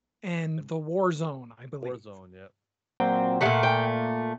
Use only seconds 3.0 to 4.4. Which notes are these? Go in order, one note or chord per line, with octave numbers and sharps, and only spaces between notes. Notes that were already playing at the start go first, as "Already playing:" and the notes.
Already playing: A#2 F#3 C4 G5
A#2 F#3 A3 F#5
G5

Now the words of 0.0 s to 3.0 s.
and the War Zone, I believe. War Zone, yeah.